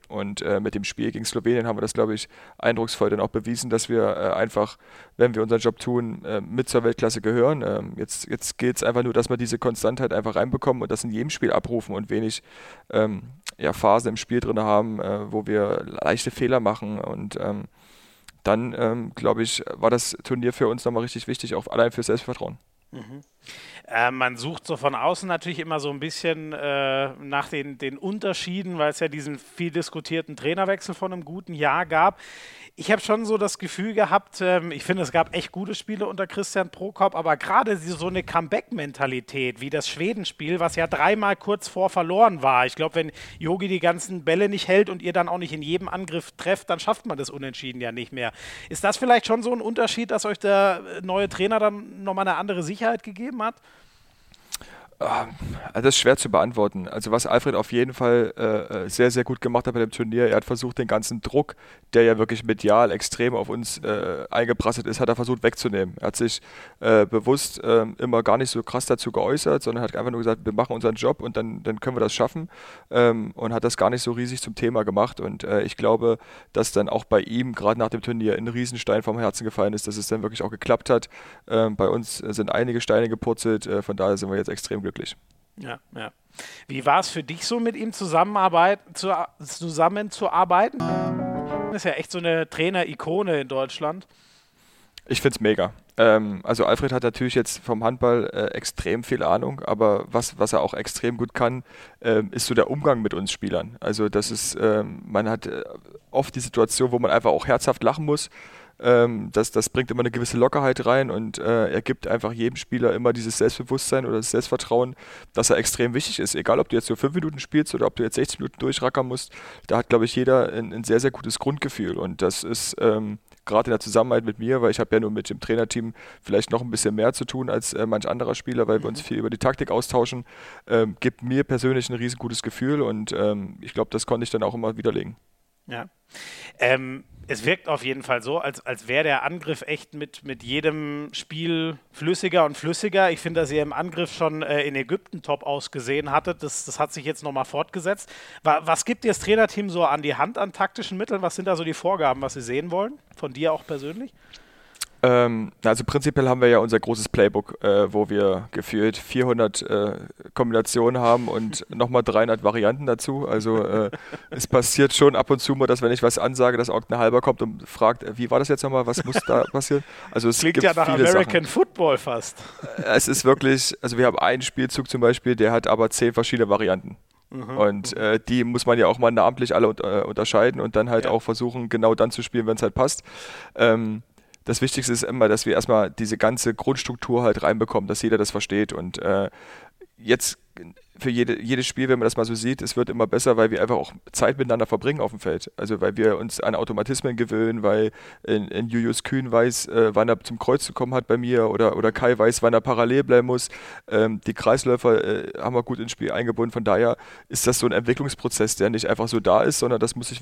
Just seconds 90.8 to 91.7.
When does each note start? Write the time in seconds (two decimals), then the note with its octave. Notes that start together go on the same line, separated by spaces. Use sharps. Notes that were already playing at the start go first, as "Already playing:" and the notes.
Already playing: B2 E3
90.88 F#3 C#4
91.04 B2
91.19 F#3 C#4
91.35 D3
91.50 G#3 D4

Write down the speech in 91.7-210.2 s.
Das ist ja echt so eine Trainer-Ikone in Deutschland. Ich finde es mega. Ähm, also Alfred hat natürlich jetzt vom Handball äh, extrem viel Ahnung, aber was, was er auch extrem gut kann, äh, ist so der Umgang mit uns Spielern. Also das ist, ähm, man hat äh, oft die Situation, wo man einfach auch herzhaft lachen muss ähm, das, das bringt immer eine gewisse Lockerheit rein und äh, er gibt einfach jedem Spieler immer dieses Selbstbewusstsein oder das Selbstvertrauen, dass er extrem wichtig ist. Egal, ob du jetzt nur fünf Minuten spielst oder ob du jetzt 60 Minuten durchrackern musst, da hat, glaube ich, jeder ein, ein, sehr, sehr gutes Grundgefühl und das ist ähm, gerade in der Zusammenarbeit mit mir, weil ich habe ja nur mit dem Trainerteam vielleicht noch ein bisschen mehr zu tun als äh, manch anderer Spieler, weil wir uns mhm. viel über die Taktik austauschen, ähm, gibt mir persönlich ein riesengutes Gefühl und ähm, ich glaube, das konnte ich dann auch immer widerlegen. Ja. Ähm, es wirkt auf jeden Fall so, als, als wäre der Angriff echt mit, mit jedem Spiel flüssiger und flüssiger. Ich finde, dass ihr im Angriff schon äh, in Ägypten top ausgesehen hattet. Das, das hat sich jetzt nochmal fortgesetzt. Was, gibt dir das Trainerteam so an die Hand an taktischen Mitteln? Was sind da so die Vorgaben, was sie sehen wollen? Von dir auch persönlich? Ähm, also prinzipiell haben wir ja unser großes Playbook, äh, wo wir gefühlt 400 äh, Kombinationen haben und nochmal 300 Varianten dazu. Also äh, es passiert schon ab und zu mal, dass wenn ich was ansage, dass irgendein Halber kommt und fragt, äh, wie war das jetzt nochmal, was muss da passieren? Also es Klingt gibt ja nach viele American Sachen. Football fast. Äh, es ist wirklich, also wir haben einen Spielzug zum Beispiel, der hat aber zehn verschiedene Varianten. Mhm. Und äh, die muss man ja auch mal namentlich alle äh, unterscheiden und dann halt ja. auch versuchen, genau dann zu spielen, wenn es halt passt. Ähm, das Wichtigste ist immer, dass wir erstmal diese ganze Grundstruktur halt reinbekommen, dass jeder das versteht. Und äh, jetzt für jede, jedes Spiel, wenn man das mal so sieht, es wird immer besser, weil wir einfach auch Zeit miteinander verbringen auf dem Feld. Also weil wir uns an Automatismen gewöhnen, weil in, in Julius Kühn weiß, äh, wann er zum Kreuz zu kommen hat bei mir oder, oder Kai weiß, wann er parallel bleiben muss. Ähm, die Kreisläufer äh, haben wir gut ins Spiel eingebunden. Von daher ist das so ein Entwicklungsprozess, der nicht einfach so da ist, sondern das muss sich